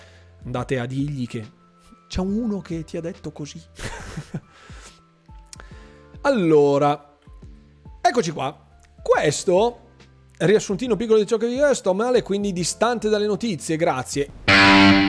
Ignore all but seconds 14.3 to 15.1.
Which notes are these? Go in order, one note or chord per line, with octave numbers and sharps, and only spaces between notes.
G2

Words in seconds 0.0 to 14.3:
andate a dirgli che c'è uno che ti ha detto così. allora, eccoci qua. Questo riassuntino piccolo di ciò che vi è, sto male, quindi distante dalle notizie, grazie.